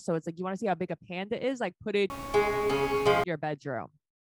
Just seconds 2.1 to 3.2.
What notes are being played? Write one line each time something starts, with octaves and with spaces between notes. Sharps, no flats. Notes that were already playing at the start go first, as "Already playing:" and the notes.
Already playing: C#4
G#3
C#3 C#4
F3 G#3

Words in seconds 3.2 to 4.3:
in your bedroom.